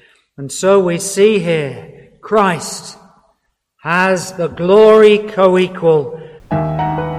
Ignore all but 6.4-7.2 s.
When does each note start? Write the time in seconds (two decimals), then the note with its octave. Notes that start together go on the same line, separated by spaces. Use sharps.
6.51 D#2 D#3 E5 G#5
6.79 F#5 A#5
6.98 B4